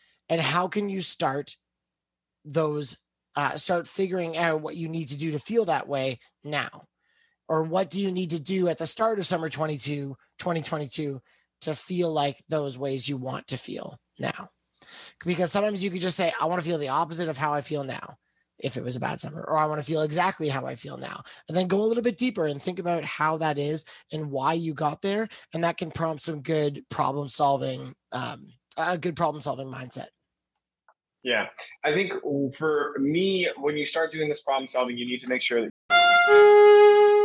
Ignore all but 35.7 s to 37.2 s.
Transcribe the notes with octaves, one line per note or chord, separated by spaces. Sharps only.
F5
G#4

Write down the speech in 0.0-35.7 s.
And how can you start those, uh, start figuring out what you need to do to feel that way now? Or what do you need to do at the start of summer 22, 2022 to feel like those ways you want to feel now. Because sometimes you could just say, I want to feel the opposite of how I feel now if it was a bad summer, or I want to feel exactly how I feel now. And then go a little bit deeper and think about how that is and why you got there. And that can prompt some good problem solving, um, a good problem solving mindset. Yeah, I think for me, when you start doing this problem solving, you need to make sure that